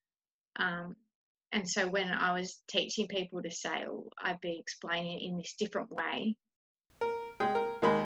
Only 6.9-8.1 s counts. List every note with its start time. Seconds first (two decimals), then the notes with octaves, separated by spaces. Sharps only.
7.01 A#4
7.40 G#3 G#4 G5
7.55 A#4
7.82 D#2 D#3 G#3 A#3 B5